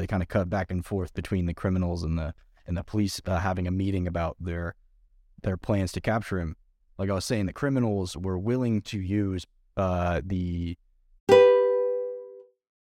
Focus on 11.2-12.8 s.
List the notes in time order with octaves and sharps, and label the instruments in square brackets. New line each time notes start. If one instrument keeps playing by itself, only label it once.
[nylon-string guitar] G4 B4